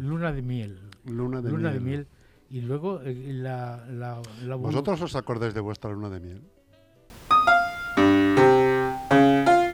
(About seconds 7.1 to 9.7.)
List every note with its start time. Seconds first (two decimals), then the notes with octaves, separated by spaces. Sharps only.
7.31 D#6
7.47 F5
7.97 G2
8.37 C3
9.11 C#3
9.46 F4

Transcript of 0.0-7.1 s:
Luna de Miel. Luna de Luna miel. de Miel. Y luego eh, la... la, la ¿Vosotros os acordáis de vuestra luna de miel?